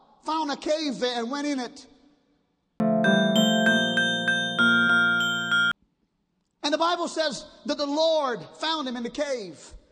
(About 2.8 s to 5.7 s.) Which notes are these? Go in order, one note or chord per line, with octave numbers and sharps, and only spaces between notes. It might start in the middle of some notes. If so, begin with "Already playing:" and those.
Already playing: D3 F3 A3
E3 G3 G6
F3 A3 G7
A#2 G6
G6
G6
A#2 F6
A#2 F6
G7
F6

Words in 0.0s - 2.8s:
found a cave there and went in it.